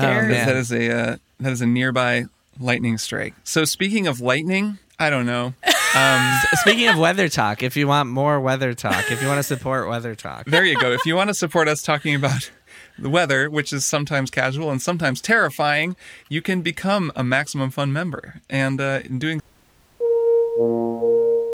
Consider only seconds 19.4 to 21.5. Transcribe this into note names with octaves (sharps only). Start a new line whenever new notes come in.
A#4
A#2
A#4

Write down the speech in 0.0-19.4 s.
scary. man. that is a uh, that is a nearby lightning strike. So speaking of lightning, I don't know. Um, Speaking of weather talk, if you want more weather talk, if you want to support weather talk, there you go. If you want to support us talking about the weather, which is sometimes casual and sometimes terrifying, you can become a Maximum Fun member. And uh, in doing